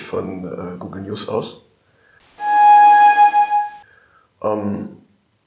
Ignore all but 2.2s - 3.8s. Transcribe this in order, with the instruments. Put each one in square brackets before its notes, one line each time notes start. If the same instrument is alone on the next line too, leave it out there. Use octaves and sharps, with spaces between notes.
[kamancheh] G#5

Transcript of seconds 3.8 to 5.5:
Ähm,